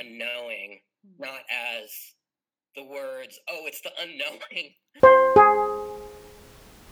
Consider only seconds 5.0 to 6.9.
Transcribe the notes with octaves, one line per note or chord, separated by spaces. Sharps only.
C5
G#4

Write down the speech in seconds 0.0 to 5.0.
unknowing, mm-hmm. not as the words, oh, it's the unknowing,